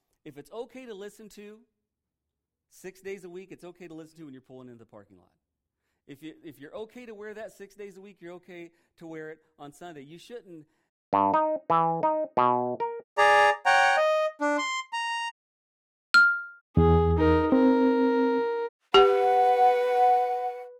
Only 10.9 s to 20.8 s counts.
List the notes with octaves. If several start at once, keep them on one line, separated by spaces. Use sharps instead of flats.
G2
D#4
E3
D#4
B2
A#4
G#4 D5 A#5
C#5 F#5 G5 A#5
D#5
D4
C6
A#5
F6
E2 G#4
D#4 A#4
C4 A#4
G4 B4 F#5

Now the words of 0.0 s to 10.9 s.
if it's okay to listen to six days a week, it's okay to listen to when you're pulling into the parking lot. If, you, if you're okay to wear that six days a week, you're okay to wear it on Sunday. You shouldn't